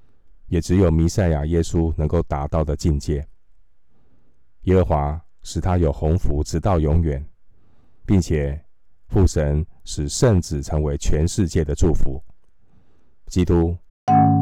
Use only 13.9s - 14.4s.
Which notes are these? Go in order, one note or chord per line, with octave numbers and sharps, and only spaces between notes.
G#2 D#3 A3 C#4 F#5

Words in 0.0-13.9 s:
也只有弥赛亚耶稣能够达到的境界。耶和华使他有鸿福，直到永远，并且父神使圣子成为全世界的祝福。基督